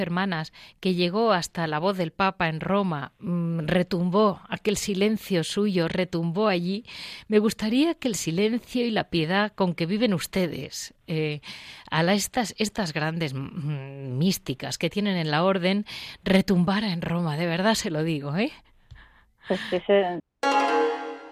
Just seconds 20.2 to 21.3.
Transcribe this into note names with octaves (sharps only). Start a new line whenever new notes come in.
C#4
G#3
C#3
D#3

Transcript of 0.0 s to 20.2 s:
hermanas, que llegó hasta la voz del Papa en Roma, mm, retumbó, aquel silencio suyo retumbó allí. Me gustaría que el silencio y la piedad con que viven ustedes, eh, a la, estas, estas grandes mm, místicas que tienen en la orden, retumbara en Roma. De verdad se lo digo, ¿eh? Pues